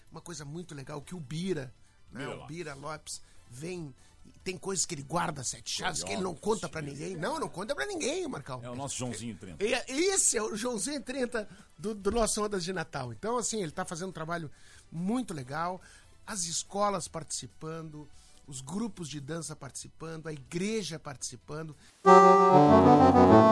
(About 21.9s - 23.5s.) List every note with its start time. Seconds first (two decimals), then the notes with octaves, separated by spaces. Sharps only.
22.06 F#3 G4
22.22 F#3
22.38 F#3
22.53 D3
22.68 F#2 A3
22.83 D3 B3
22.99 F#2 C4
23.14 F#2 B3
23.29 A2 A3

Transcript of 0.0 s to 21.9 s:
Uma coisa muito legal que o Bira, né, Bira o. Bira Lopes, vem. Tem coisas que ele guarda sete chaves que ele não conta pra ninguém. Não, não conta pra ninguém, Marcão. É o nosso Joãozinho 30. E- Esse é o Joãozinho 30 do, do nosso Ondas de Natal. Então, assim, ele está fazendo um trabalho muito legal. As escolas participando, os grupos de dança participando, a igreja participando.